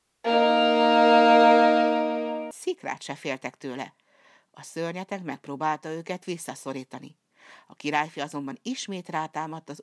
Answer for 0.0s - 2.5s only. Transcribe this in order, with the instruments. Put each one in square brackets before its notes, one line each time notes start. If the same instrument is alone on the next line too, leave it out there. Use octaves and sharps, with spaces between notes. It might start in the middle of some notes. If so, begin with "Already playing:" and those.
[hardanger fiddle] A#3 D#4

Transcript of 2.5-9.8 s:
szikrát se féltek tőle. A szörnyeteg megpróbálta őket visszaszorítani. A királyfi azonban ismét rátámadt az